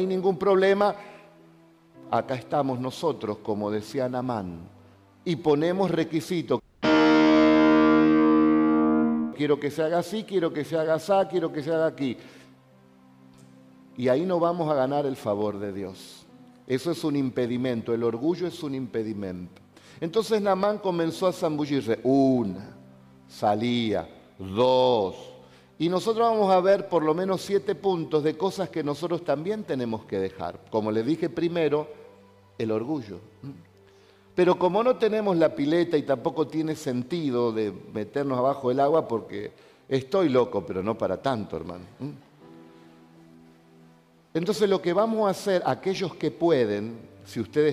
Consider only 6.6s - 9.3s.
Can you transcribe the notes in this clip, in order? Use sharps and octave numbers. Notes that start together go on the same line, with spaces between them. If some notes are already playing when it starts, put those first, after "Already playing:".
A#3 D#4